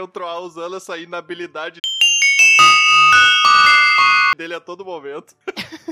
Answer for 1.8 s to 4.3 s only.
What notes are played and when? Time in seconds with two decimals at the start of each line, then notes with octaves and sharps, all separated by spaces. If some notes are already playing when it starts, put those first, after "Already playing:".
1.84 G7
2.01 F7
2.22 C#7
2.39 E7
2.59 D#6
3.13 F#6
3.45 D6
3.66 C7
3.98 C#6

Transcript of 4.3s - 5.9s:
dele a todo momento.